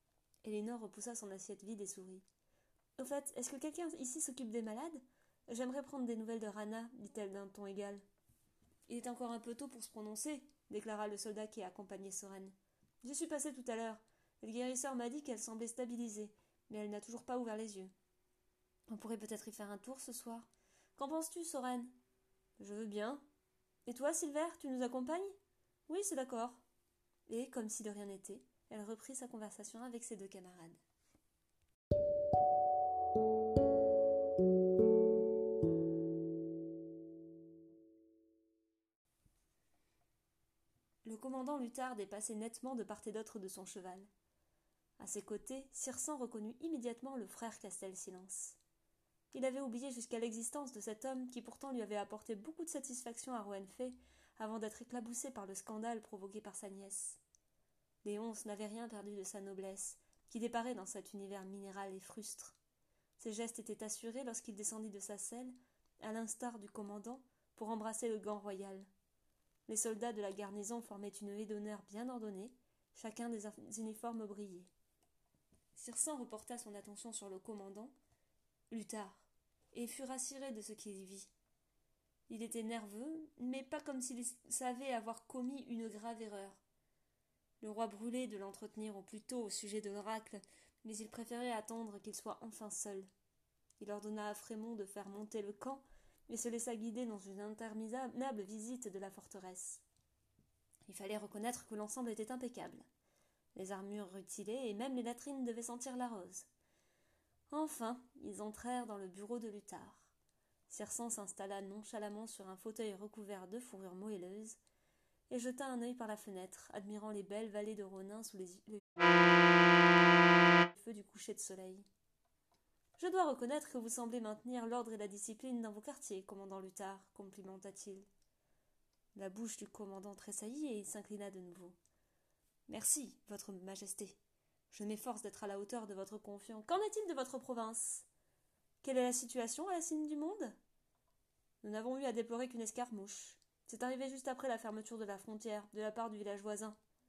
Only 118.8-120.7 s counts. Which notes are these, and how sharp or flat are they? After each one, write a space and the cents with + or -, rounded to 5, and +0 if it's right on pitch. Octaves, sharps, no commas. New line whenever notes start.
F3 +0 E4 +15 B4 +0